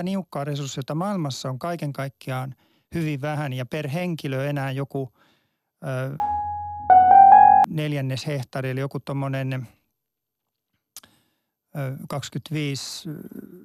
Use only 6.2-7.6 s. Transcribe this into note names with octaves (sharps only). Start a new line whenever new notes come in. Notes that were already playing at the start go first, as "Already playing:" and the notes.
Already playing: G#5
F#5
G5
G#5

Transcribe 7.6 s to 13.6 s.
neljännes hehtaari, eli joku tuommoinen 25